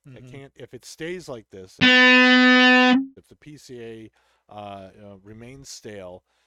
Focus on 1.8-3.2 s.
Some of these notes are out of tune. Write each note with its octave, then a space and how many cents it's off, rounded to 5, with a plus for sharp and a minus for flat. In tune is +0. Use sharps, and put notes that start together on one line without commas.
B3 +35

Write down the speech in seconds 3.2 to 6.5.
If the PCA uh, uh, remains stale,